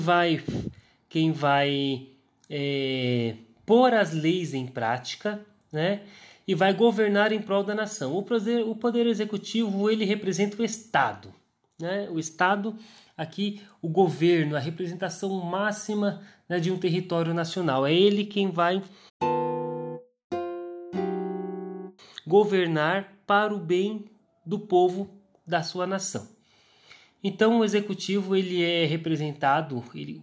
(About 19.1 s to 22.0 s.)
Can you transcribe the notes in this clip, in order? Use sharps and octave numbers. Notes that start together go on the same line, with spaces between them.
D#3 B3 F4 A5
F4 C5
F#3 D#4 F4 G4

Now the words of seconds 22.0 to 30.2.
governar para o bem do povo da sua nação. Então o executivo ele é representado, ele,